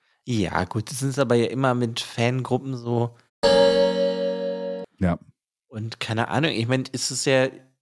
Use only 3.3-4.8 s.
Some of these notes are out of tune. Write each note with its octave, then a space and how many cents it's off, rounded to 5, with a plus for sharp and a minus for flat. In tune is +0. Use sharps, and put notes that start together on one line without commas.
F#3 +10 A#3 +0 C#4 -5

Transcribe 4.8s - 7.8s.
Ja. Und keine Ahnung, ich meine, ist es ja